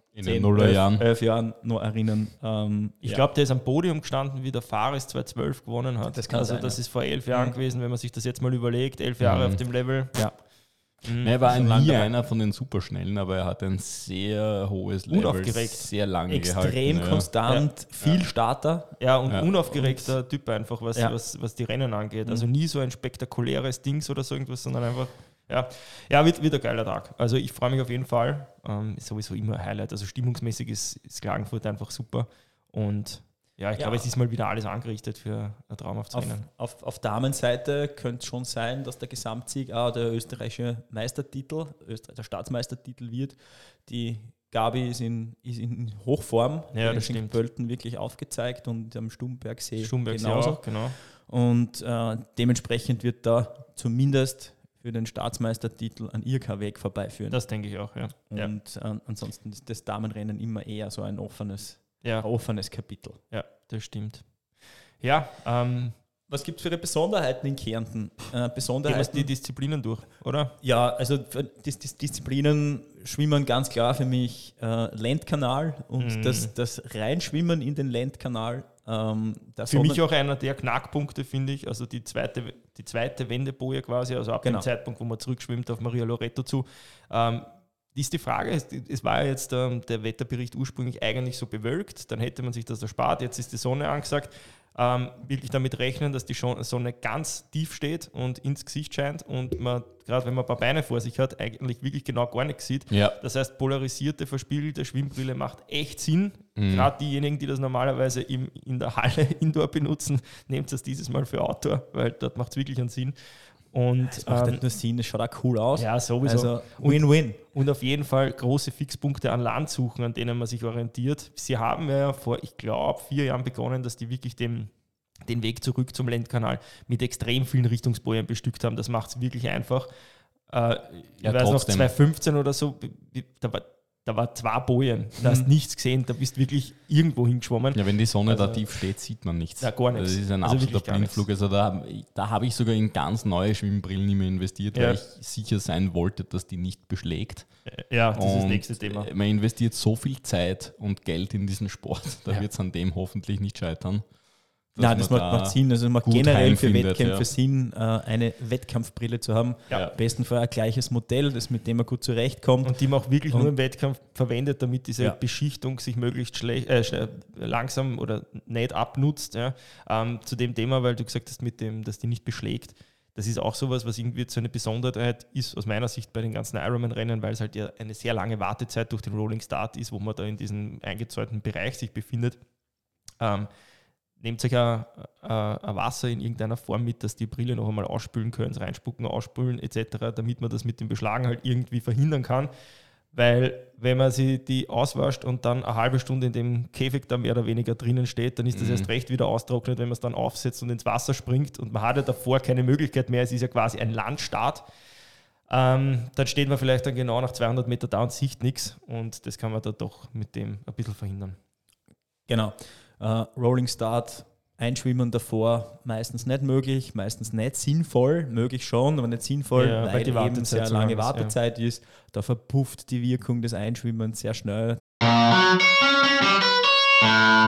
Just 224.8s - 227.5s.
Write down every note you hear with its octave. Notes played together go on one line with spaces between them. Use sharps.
A#2
F#3
C#5
C#4
C#4
G3
B4
C#5
A2